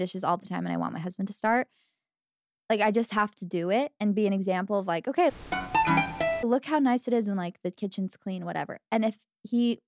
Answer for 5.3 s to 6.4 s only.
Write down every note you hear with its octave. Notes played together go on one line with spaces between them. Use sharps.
F#2 F#5
A5
E3 G3 C#4
G5
E5